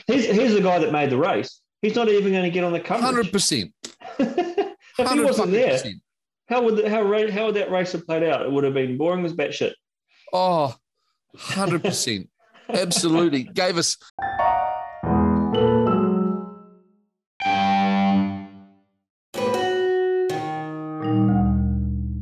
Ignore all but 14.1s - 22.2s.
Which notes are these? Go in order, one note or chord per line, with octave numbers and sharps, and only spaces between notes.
G5 A6
D5 D#5 F5 F#5 A#5 C#6
E2 G#3
A#2 A4 B4 F#7
F#3 G#3 E6
G2 G5
D#2 G#2 B4
F#4
D#3
A#2 G3 D#4
D2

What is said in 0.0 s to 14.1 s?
here's, here's the guy that made the race. He's not even going to get on the Hundred percent. if he wasn't there, how would the, how how would that race have played out? It would have been boring as batshit. Oh, 100 percent. Absolutely, gave us.